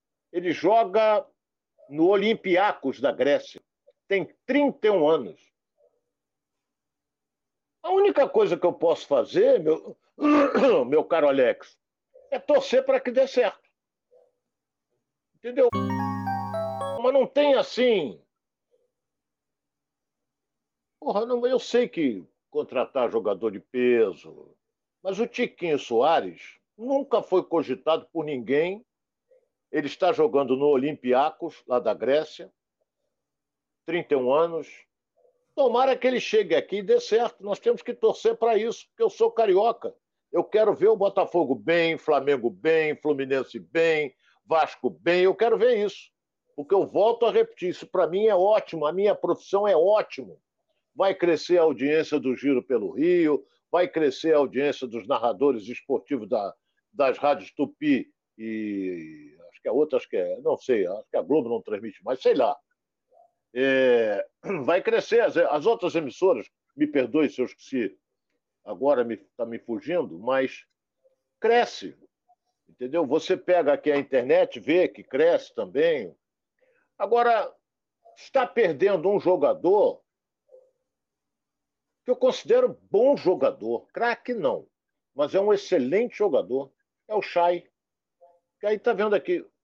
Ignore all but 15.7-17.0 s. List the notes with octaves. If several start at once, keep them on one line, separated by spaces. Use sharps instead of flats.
G#2 G3 C4 C#6
A#5
G#5
G5
E5
C#5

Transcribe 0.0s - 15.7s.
Ele joga no Olympiacos da Grécia. Tem 31 anos. A única coisa que eu posso fazer, meu, meu caro Alex, é torcer para que dê certo. Entendeu?